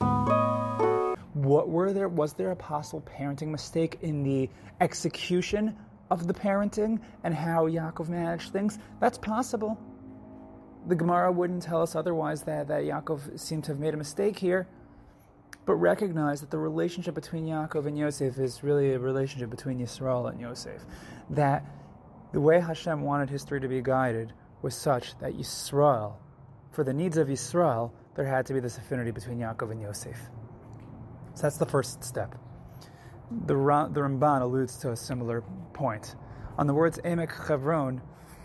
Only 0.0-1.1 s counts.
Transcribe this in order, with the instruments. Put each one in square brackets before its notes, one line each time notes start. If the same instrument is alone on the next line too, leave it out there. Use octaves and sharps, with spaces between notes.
[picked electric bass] D2 G#2 [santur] B3
[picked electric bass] A2 [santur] C#5 D#5
[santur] F#4 A4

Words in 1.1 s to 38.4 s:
What were there? Was there a possible parenting mistake in the execution of the parenting and how Yaakov managed things? That's possible. The Gemara wouldn't tell us otherwise that, that Yaakov seemed to have made a mistake here. But recognize that the relationship between Yaakov and Yosef is really a relationship between Yisrael and Yosef. That the way Hashem wanted history to be guided was such that Yisrael for the needs of Yisrael, there had to be this affinity between Yaakov and Yosef. So that's the first step. The, the Ramban alludes to a similar point. On the words Emek Chevron,